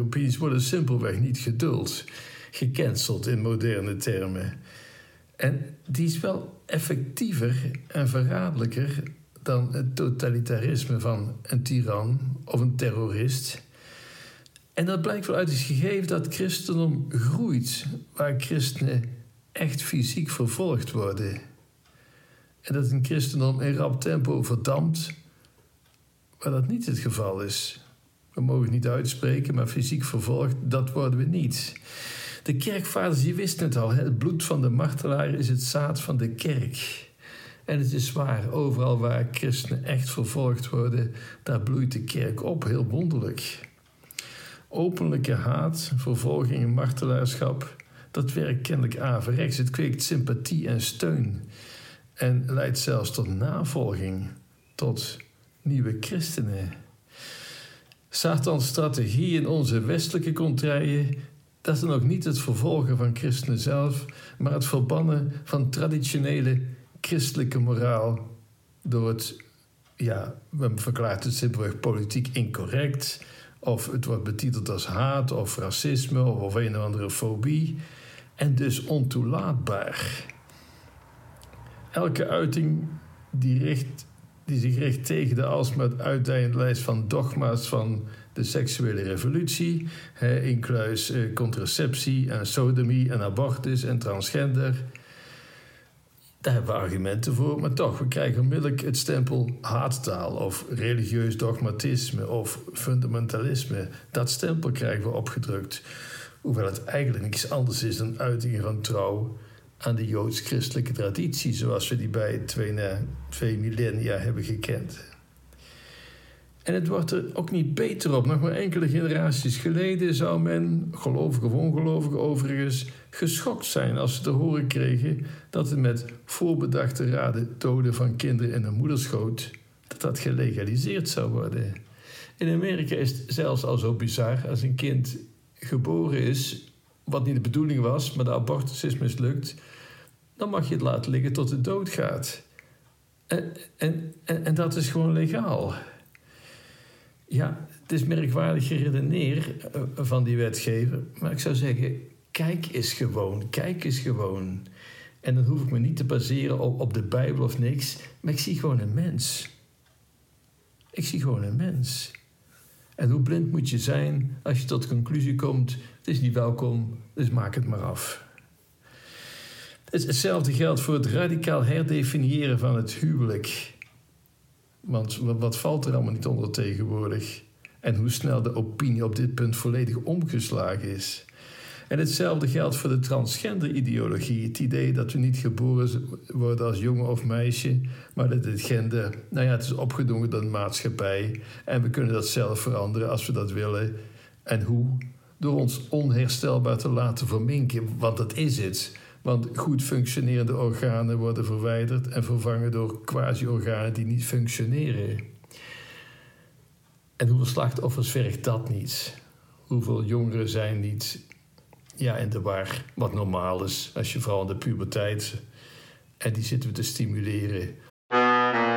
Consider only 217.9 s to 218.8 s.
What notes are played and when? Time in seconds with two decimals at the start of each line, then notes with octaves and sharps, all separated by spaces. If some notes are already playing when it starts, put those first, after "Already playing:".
218.12 B2
218.53 A#2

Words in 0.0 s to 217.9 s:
opinies worden simpelweg niet geduld. Gecanceld in moderne termen. En die is wel effectiever en verraderlijker dan het totalitarisme van een tiran of een terrorist. En dat blijkt wel uit het gegeven dat christendom groeit waar christenen echt fysiek vervolgd worden. En dat een christendom in rap tempo verdampt, waar dat niet het geval is. We mogen het niet uitspreken, maar fysiek vervolgd, dat worden we niet. De kerkvaders die wisten het al, het bloed van de martelaar is het zaad van de kerk. En het is waar, overal waar christenen echt vervolgd worden, daar bloeit de kerk op, heel wonderlijk. Openlijke haat, vervolging en martelaarschap, dat werkt kennelijk averechts. Het kweekt sympathie en steun en leidt zelfs tot navolging, tot nieuwe christenen. Satans strategie in onze westelijke contraien, dat is dan ook niet het vervolgen van christenen zelf, maar het verbannen van traditionele christelijke moraal door het, ja, men verklaart het simpelweg politiek incorrect, of het wordt betiteld als haat of racisme of een of andere fobie, en dus ontoelaatbaar. Elke uiting die, richt, die zich richt tegen de alsmaar uitdijende lijst van dogma's van de seksuele revolutie, incluis eh, contraceptie en sodomie en abortus en transgender daar hebben we argumenten voor, maar toch, we krijgen onmiddellijk het stempel haattaal of religieus dogmatisme of fundamentalisme. Dat stempel krijgen we opgedrukt. Hoewel het eigenlijk niks anders is dan uitingen van trouw aan de joods-christelijke traditie zoals we die bij twee, twee millennia hebben gekend. En het wordt er ook niet beter op. Nog maar enkele generaties geleden zou men, gelovig of ongelovig overigens, geschokt zijn als ze te horen kregen dat het met voorbedachte raden doden van kinderen in een moederschoot, dat dat gelegaliseerd zou worden. In Amerika is het zelfs al zo bizar als een kind geboren is, wat niet de bedoeling was, maar de abortus is mislukt, dan mag je het laten liggen tot het dood gaat. En, en, en, dat is gewoon legaal. Ja, het is merkwaardig geredeneer eh, van die wetgever. Maar ik zou zeggen, kijk eens gewoon, kijk eens gewoon. En dan hoef ik me niet te baseren op, op de Bijbel of niks. Maar ik zie gewoon een mens. Ik zie gewoon een mens. En hoe blind moet je zijn als je tot de conclusie komt: het is niet welkom, dus maak het maar af. Hetzelfde geldt voor het radicaal herdefiniëren van het huwelijk. Want wat valt er allemaal niet onder tegenwoordig? En hoe snel de opinie op dit punt volledig omgeslagen is. En hetzelfde geldt voor de transgender-ideologie. Het idee dat we niet geboren worden als jongen of meisje, maar dat het gender, nou ja, het is opgedrongen door de maatschappij. En we kunnen dat zelf veranderen als we dat willen. En hoe? Door ons onherstelbaar te laten verminken, want dat is het. Want goed functionerende organen worden verwijderd en vervangen door quasi-organen die niet functioneren. En hoeveel slachtoffers vergt dat niet? Hoeveel jongeren zijn niet ja, in de war, wat normaal is als je vooral in de puberteit. En die zitten we te stimuleren